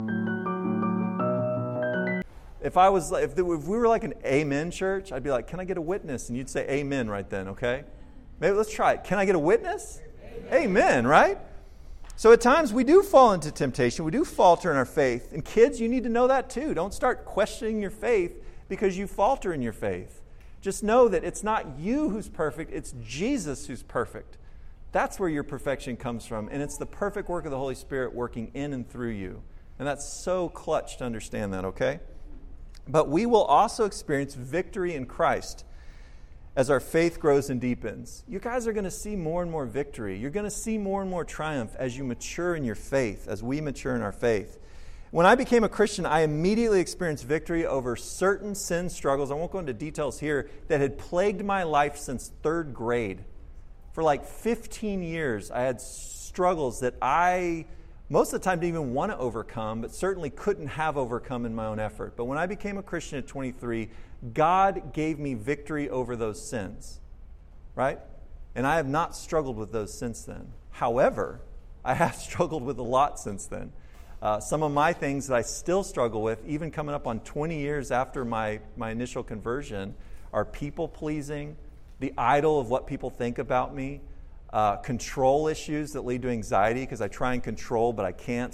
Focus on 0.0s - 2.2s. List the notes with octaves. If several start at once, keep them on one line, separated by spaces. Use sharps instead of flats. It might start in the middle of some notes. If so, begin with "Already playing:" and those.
Already playing: A2
F#3 G6
F#3 F#6
F#3 D6
A2
F#3 D6
F#3
B2 E6
B2
B2
B2
G6
F#3 F#6
B6